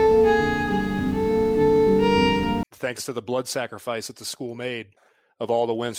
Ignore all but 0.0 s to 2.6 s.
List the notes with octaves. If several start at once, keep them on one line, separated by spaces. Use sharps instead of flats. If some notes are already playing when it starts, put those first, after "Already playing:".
Already playing: F2 A4
A#3
G#4
D3
G3 G#4
F2
A4
A#3
D3 A4
G3
A#4
F2
A#3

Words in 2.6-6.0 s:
thanks to the blood sacrifice that the school made of all the wins